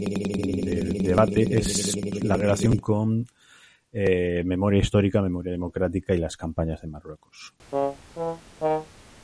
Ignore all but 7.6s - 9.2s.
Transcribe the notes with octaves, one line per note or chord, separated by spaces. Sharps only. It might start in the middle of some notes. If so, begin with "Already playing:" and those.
C#3
E3
D#3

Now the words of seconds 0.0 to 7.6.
debate, es la relación con eh, memoria histórica, memoria democrática y las campañas de Marruecos.